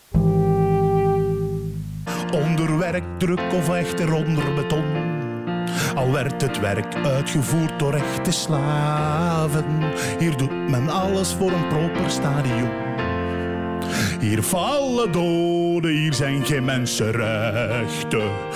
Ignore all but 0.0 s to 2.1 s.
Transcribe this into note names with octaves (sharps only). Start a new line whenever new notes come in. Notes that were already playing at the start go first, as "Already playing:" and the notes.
G#1 E3 G4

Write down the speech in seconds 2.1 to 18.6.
Onder werkdruk of echter onder beton. Al werd het werk uitgevoerd door echte slaven. Hier doet men alles voor een proper stadion. Hier vallen doden, hier zijn geen mensenrechten.